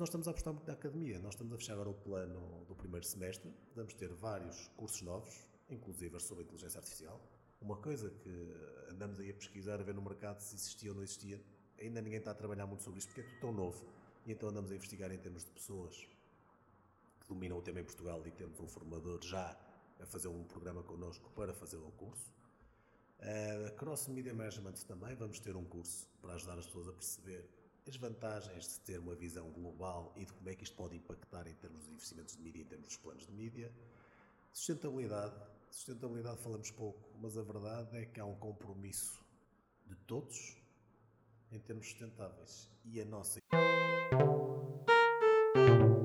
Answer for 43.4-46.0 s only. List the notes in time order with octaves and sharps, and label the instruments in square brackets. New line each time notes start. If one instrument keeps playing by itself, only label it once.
[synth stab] E3 [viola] C5
[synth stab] C3
D3
[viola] A#4
A4
[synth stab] C3 [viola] G4
[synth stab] A#2
A2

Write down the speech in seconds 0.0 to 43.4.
nós estamos a apostar muito na academia. Nós estamos a fechar agora o plano do primeiro semestre. Vamos ter vários cursos novos, inclusive sobre inteligência artificial. Uma coisa que andamos aí a pesquisar, a ver no mercado se existia ou não existia. Ainda ninguém está a trabalhar muito sobre isto porque é tudo tão novo. E então andamos a investigar em termos de pessoas que dominam o tema em Portugal e temos um formador já a fazer um programa connosco para fazer o curso. Uh, Cross Media Management também vamos ter um curso para ajudar as pessoas a perceber as vantagens de ter uma visão global e de como é que isto pode impactar em termos de investimentos de mídia, em termos dos planos de mídia. Sustentabilidade. Sustentabilidade falamos pouco, mas a verdade é que há um compromisso de todos em termos sustentáveis. E a nossa